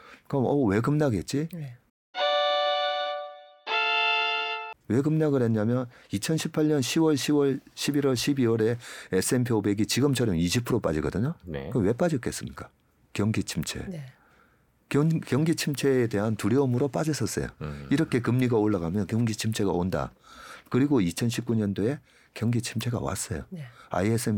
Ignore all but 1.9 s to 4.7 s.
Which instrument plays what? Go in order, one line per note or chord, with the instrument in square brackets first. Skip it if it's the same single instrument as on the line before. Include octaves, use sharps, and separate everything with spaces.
[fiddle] D5 F#5
A4 F5